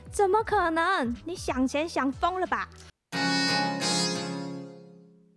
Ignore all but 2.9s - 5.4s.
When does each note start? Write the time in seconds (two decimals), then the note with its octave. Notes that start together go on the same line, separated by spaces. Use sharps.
3.12 F#2 C#3 F3 G#3 C#4 F#4
3.47 F#2 C#3 F3 G#3 C#4
3.81 F#2 C#3 F3 G#3 C#4 G#4
4.15 C#3 F3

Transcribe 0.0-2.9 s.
怎么可能？你想钱想疯了吧？